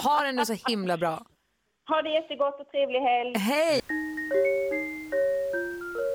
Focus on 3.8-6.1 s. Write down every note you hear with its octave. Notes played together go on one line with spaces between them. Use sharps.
D#4 A#6
A#6
G4 C#5
C#7
D#4 C7
G4 C#5 A#6
F4 G6
F6
A#4 C#5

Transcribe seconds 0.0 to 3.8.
Ha det nu så himla bra. Ha det jättegott och trevlig helg. Hej!